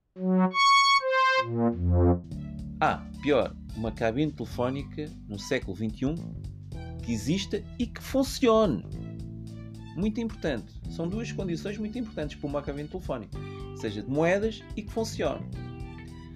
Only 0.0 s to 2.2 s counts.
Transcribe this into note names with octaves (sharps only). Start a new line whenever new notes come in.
F#3
C#6
C5
A#2
F2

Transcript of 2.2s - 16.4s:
Ah, pior, uma cabine telefónica no século XXI que exista e que funcione muito importante. São duas condições muito importantes para uma cabine telefónica. Seja de moedas e que funcione.